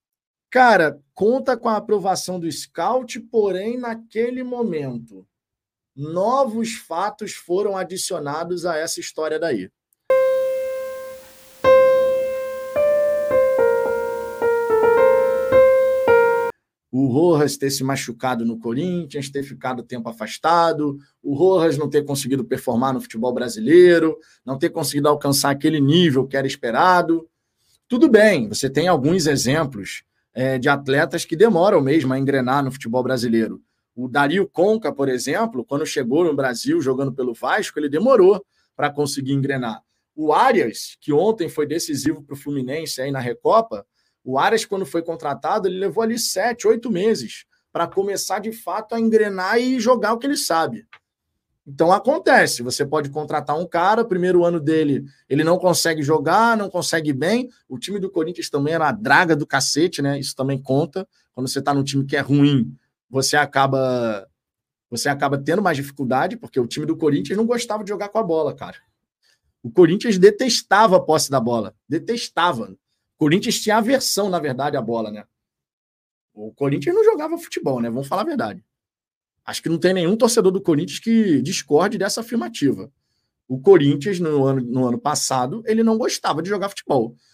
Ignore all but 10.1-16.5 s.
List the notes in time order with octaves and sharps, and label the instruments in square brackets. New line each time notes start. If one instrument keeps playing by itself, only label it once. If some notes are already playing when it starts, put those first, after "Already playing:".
Already playing: [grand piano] C5
C5
D5
C5
A#4
A#4
A#4
A4
A#4
C5
C5
A#4